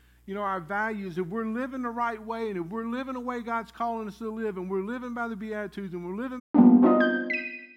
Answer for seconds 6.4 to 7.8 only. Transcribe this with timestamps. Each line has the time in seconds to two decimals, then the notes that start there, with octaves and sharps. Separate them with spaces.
6.54 F3 G3 A#3 B3 D4
6.82 B3 C4 D4 D#4 F4 D#5
7.00 G6
7.30 B6 D#7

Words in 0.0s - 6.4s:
You know, our values, if we're living the right way and if we're living the way God's calling us to live and we're living by the Beatitudes and we're living